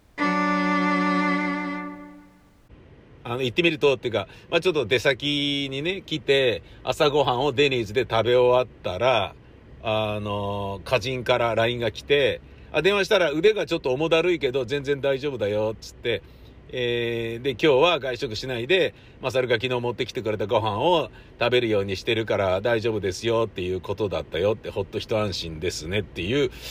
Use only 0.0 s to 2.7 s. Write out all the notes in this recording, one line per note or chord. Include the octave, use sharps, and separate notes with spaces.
F#3 D4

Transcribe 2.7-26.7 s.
あの、行ってみるとっていうか、まあちょっと出先にね、来て、朝ごはんをデニーズで食べ終わったら、あの、家人から LINE が来て、あ、電話したら腕がちょっと重だるいけど全然大丈夫だよ、つって、えー、で、今日は外食しないで、マサルが昨日持ってきてくれたご飯を食べるようにしてるから大丈夫ですよっていうことだったよって、ほっと一安心ですねっていう、